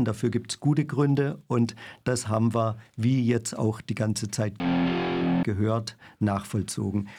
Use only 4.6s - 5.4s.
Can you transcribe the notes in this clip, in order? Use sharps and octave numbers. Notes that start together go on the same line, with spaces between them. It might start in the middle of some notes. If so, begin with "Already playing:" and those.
Already playing: F3 A3 C4
F4 G4